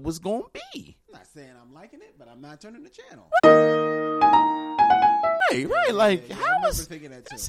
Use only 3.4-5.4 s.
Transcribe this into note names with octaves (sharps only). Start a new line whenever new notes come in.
D#3 A#3 D#4 D#5
G#5
A#5
G#5
F#5
G#5
E5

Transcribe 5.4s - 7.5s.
Right, right. Like yeah, how is thinking that too. this